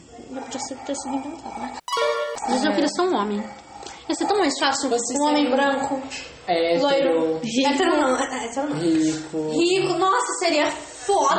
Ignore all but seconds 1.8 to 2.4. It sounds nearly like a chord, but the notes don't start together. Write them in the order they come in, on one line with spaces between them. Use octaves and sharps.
B5 C#6 A#4 D5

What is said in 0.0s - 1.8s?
já podia ser, ter sido inventada, né?